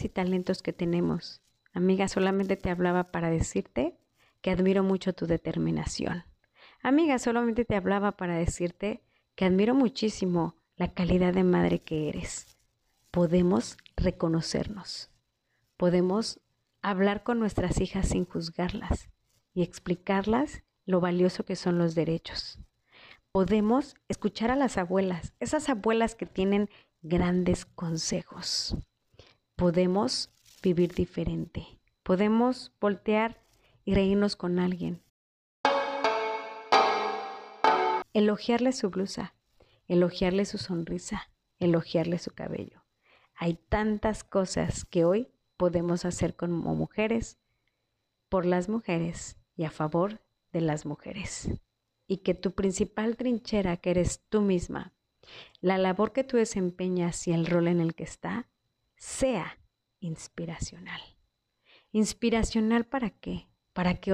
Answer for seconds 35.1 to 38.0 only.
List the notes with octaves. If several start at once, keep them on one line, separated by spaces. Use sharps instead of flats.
C#4
A3
G#3 A3 G4
F#3 A4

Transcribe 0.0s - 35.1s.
y talentos que tenemos. Amiga, solamente te hablaba para decirte que admiro mucho tu determinación. Amiga, solamente te hablaba para decirte que admiro muchísimo la calidad de madre que eres. Podemos reconocernos. Podemos hablar con nuestras hijas sin juzgarlas y explicarlas lo valioso que son los derechos. Podemos escuchar a las abuelas, esas abuelas que tienen grandes consejos podemos vivir diferente. Podemos voltear y reírnos con alguien,